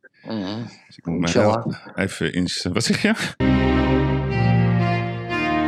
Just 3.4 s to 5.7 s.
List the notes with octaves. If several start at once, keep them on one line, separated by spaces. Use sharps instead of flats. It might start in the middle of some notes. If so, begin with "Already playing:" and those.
Already playing: C#2 C3 G3 C4 D#4
A#2 F3 A#3 G4
F4
D#2 D#3 A#3 D#4 F4